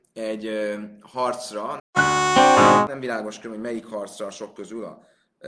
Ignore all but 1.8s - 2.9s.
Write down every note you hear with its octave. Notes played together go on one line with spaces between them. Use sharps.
D2 F#4 F#6
C4 D4 G5
G#2 B2 D#3 G#3